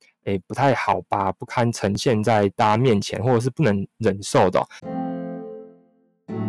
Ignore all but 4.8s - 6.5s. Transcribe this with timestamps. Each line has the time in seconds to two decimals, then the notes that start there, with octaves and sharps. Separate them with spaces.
4.82 F3 A3 C4
6.28 A2 F#3 A3 D4 F#4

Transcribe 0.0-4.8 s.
诶，不太好吧？不堪呈现在大家面前，或者是不能忍受的。